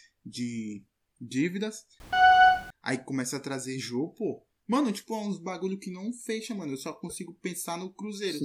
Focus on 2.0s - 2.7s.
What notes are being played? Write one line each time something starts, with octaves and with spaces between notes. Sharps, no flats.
F#5